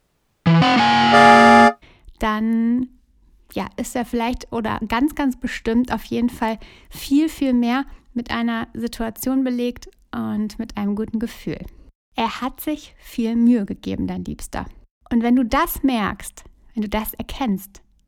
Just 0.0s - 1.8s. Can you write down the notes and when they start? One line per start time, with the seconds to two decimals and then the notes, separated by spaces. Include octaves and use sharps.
0.47 E3
0.61 C4 F#5
0.76 A#3 F#5 G#5
1.13 G#4 D5 F5